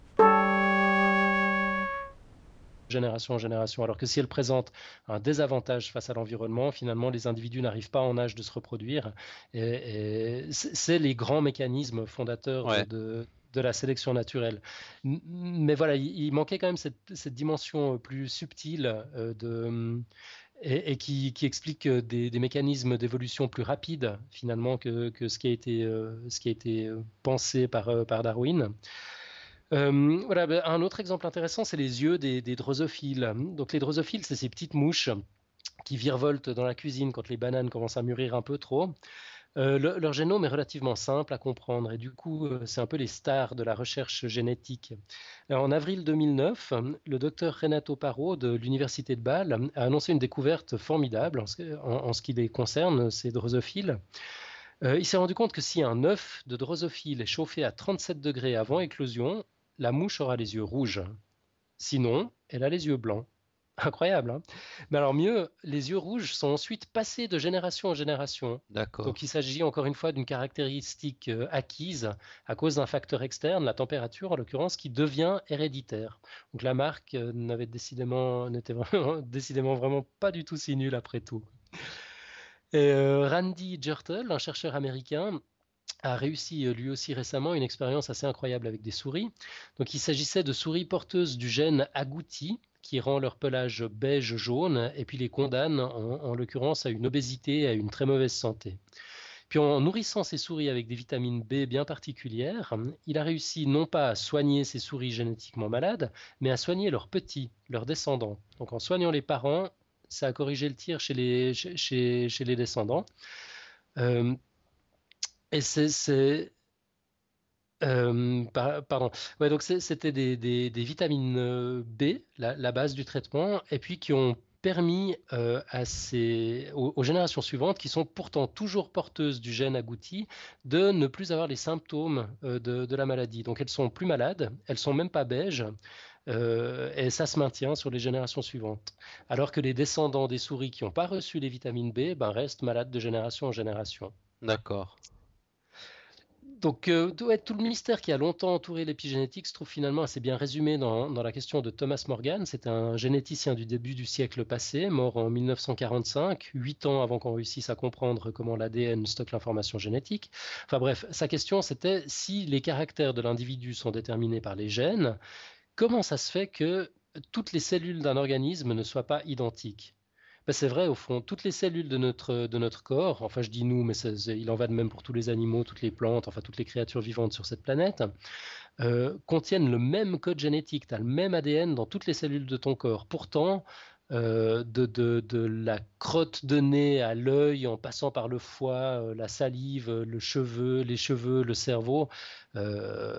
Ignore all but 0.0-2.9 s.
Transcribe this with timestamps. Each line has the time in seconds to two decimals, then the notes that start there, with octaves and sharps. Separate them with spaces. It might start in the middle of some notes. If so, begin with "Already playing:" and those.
0.19 G3 A4 C#5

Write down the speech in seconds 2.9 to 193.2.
génération en génération. Alors que si elle présente un désavantage face à l'environnement, finalement, les individus n'arrivent pas en âge de se reproduire. Et, c'est les grands mécanismes fondateurs de de la sélection naturelle. Mais voilà, il, manquait quand même cette, dimension euh, plus subtile euh, de, et, qui, explique euh, des, mécanismes d'évolution plus rapides finalement que, ce, qui a été, ce qui a été pensé par, par Darwin. voilà, ben, un autre exemple intéressant, c'est les yeux des, des, drosophiles. Donc les drosophiles, c'est ces petites mouches qui virevoltent dans la cuisine quand les bananes commencent à mûrir un peu trop. Euh, leur génome est relativement simple à comprendre et du coup, euh, c'est un peu les stars de la recherche génétique. en avril 2009, le docteur Renato Paro de l'Université de Bâle a annoncé une découverte formidable en ce, qui les concerne, ces drosophiles. Euh, il s'est rendu compte que si un œuf de drosophile est chauffé à 37 degrés avant éclosion, la mouche aura les yeux rouges. Sinon, elle a les yeux blancs. Incroyable. Hein Mais alors mieux, les yeux rouges sont ensuite passés de génération en génération. D'accord. Donc il s'agit encore une fois d'une caractéristique euh, acquise à cause d'un facteur externe, la température en l'occurrence, qui devient héréditaire. Donc la marque euh, n'avait décidément, n'était vraiment, décidément vraiment pas du tout si nulle après tout. Et euh, Randy Jertel, un chercheur américain, a réussi lui aussi récemment une expérience assez incroyable avec des souris. Donc il s'agissait de souris porteuses du gène agouti, qui rend leur pelage beige-jaune et puis les condamne en, l'occurrence à une obésité et à une très mauvaise santé. Puis en nourrissant ces souris avec des vitamines B bien particulières, il a réussi non pas à soigner ces souris génétiquement malades, mais à soigner leurs petits, leurs descendants. Donc en soignant les parents, ça a corrigé le tir chez les, chez, les descendants. Euh, et c'est euh, pardon. Ouais, donc c'était des, vitamines euh, B, la, base du traitement, et puis qui ont permis euh, à ces, aux, générations suivantes, qui sont pourtant toujours porteuses du gène agouti, de ne plus avoir les symptômes de, la maladie. Donc elles sont plus malades, elles sont même pas beiges, et ça se maintient sur les générations suivantes. Alors que les descendants des souris qui n'ont pas reçu les vitamines B ben, restent malades de génération en génération. D'accord. Donc, euh, tout le mystère qui a longtemps entouré l'épigénétique se trouve finalement assez bien résumé dans, la question de Thomas Morgan. C'est un généticien du début du siècle passé, mort en 1945, huit ans avant qu'on réussisse à comprendre comment l'ADN stocke l'information génétique. Enfin bref, sa question c'était si les caractères de l'individu sont déterminés par les gènes, comment ça se fait que toutes les cellules d'un organisme ne soient pas identiques? Bah, c'est vrai, au fond, toutes les cellules de notre, de notre corps, enfin je dis nous, mais il en va de même pour tous les animaux, toutes les plantes, enfin toutes les créatures vivantes sur cette planète, euh, contiennent le même code génétique, tu as le même ADN dans toutes les cellules de ton corps. Pourtant, euh, de, de, la crotte de nez à l'œil, en passant par le foie, euh, la salive, le cheveu, les cheveux, le cerveau,